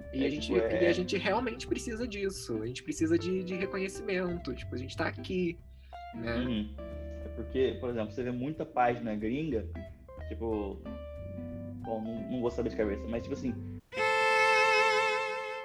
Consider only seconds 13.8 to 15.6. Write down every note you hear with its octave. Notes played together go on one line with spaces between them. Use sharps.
A4 C5